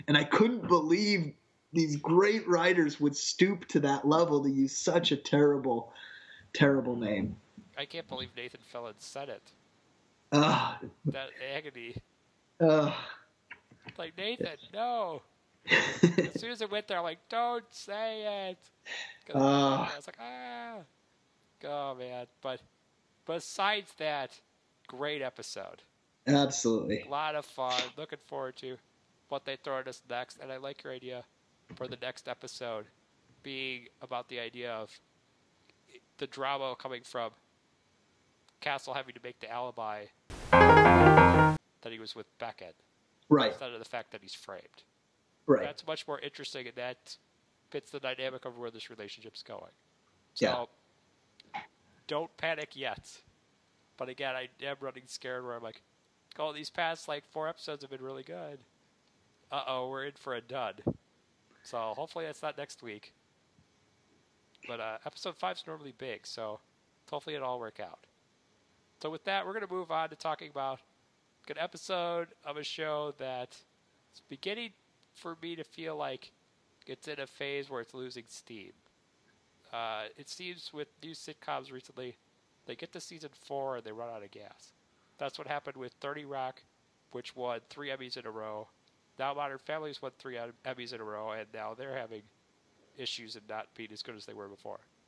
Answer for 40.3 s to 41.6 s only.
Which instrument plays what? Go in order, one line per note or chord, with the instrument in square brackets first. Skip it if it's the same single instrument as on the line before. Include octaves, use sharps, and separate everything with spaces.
[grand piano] F2 C5
G#4
D#3 A#4
G#4
F2 F4
F4
D#3
G4
F2 A#4
D#3 A#4